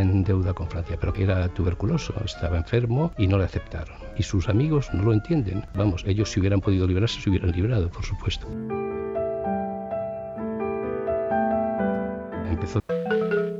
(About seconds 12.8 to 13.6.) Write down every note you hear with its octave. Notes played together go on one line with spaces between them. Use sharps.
F3 B4
G#3 A4
F3
G#4
F3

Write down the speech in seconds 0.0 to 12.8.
en deuda con Francia, pero era tuberculoso, estaba enfermo y no le aceptaron. Y sus amigos no lo entienden. Vamos, ellos si hubieran podido librarse, se hubieran librado, por supuesto. Empezó